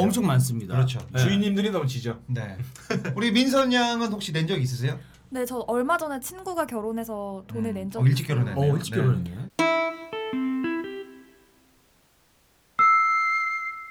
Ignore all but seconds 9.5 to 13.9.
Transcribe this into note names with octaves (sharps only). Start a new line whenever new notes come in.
E4
A4
C4
E4
G4
E6 C7